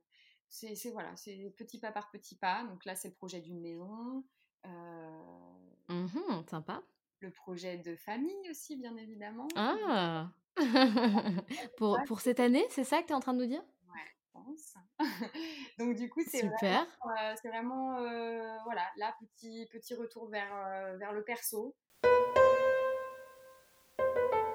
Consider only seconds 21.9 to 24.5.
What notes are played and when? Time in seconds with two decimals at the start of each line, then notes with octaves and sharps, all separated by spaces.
22.04 B4
22.36 C5
23.99 C5
24.16 B4
24.32 A4